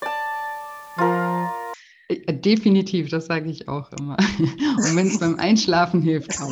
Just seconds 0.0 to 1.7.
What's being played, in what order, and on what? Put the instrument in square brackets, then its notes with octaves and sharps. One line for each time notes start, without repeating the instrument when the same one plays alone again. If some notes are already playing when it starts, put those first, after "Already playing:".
[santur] D5 A5
[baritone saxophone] F3 [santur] F4 A#4